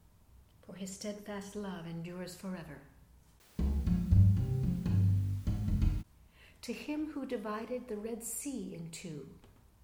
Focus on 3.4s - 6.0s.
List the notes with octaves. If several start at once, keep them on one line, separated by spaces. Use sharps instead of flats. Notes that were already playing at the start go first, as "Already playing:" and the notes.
C#2
F3
G2
C3
F3
G1
G#2
F1
D#4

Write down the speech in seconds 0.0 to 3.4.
For his steadfast love endures forever.